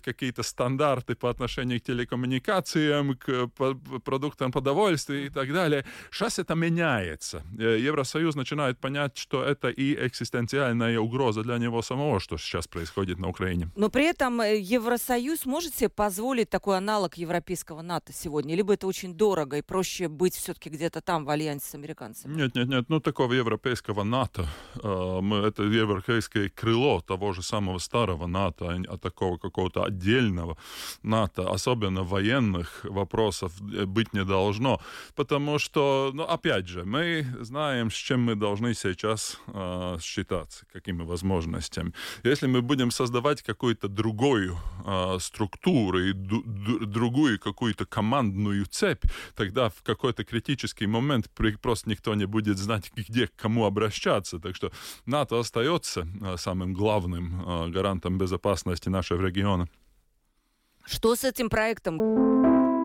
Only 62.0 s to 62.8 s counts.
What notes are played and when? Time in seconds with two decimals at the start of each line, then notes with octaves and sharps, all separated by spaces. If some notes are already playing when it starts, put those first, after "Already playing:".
Already playing: A3
62.16 C4
62.44 E4